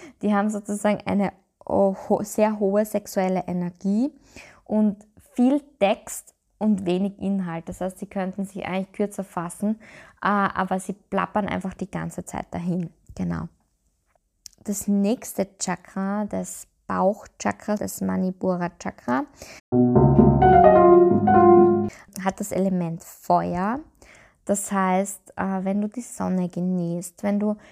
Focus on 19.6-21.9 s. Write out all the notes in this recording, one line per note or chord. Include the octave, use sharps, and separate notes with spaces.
B2
C#2
C#2
F#3 F#5
F5
F#3 D#5
F4 F5
F#3
G#2
F#5
F#3 F4 F5
G#2